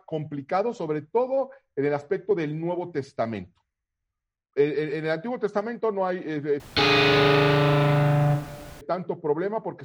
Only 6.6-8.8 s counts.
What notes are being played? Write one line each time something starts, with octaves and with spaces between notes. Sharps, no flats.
D3 G#4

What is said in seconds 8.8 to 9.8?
tanto problema porque